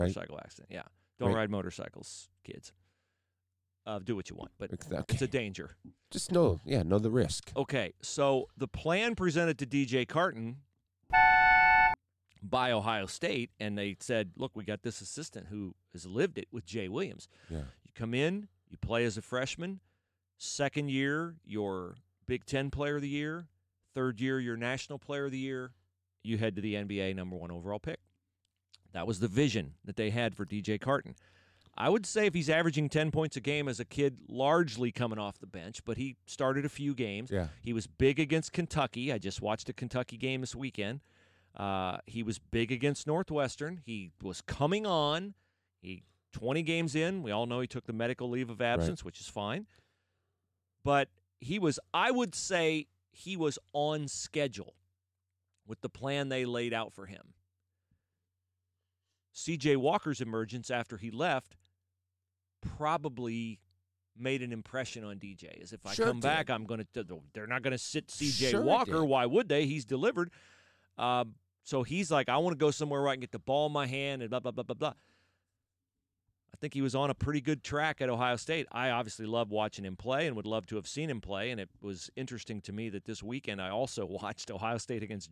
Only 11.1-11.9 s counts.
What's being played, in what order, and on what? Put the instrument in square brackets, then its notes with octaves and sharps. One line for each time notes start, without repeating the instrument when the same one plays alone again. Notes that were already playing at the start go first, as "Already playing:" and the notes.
[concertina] F#5 A5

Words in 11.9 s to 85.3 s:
by Ohio State, and they said, "Look, we got this assistant who has lived it with Jay Williams. Yeah. You come in, you play as a freshman, Second year, your Big Ten Player of the Year. Third year, your National Player of the Year. You head to the NBA number one overall pick. That was the vision that they had for DJ Carton. I would say if he's averaging 10 points a game as a kid, largely coming off the bench, but he started a few games. Yeah. He was big against Kentucky. I just watched a Kentucky game this weekend. Uh, he was big against Northwestern. He was coming on. He 20 games in. We all know he took the medical leave of absence, which is fine. But he was, I would say, he was on schedule with the plan they laid out for him. CJ Walker's emergence after he left probably made an impression on DJ. As if I Sure come did. back, I'm going to. They're not going to sit CJ Sure Walker. Why would they? He's delivered. Um, so he's like, I want to go somewhere where I can get the ball in my hand and blah blah blah blah blah. I think he was on a pretty good track at Ohio State. I obviously love watching him play and would love to have seen him play. And it was interesting to me that this weekend I also watched Ohio State against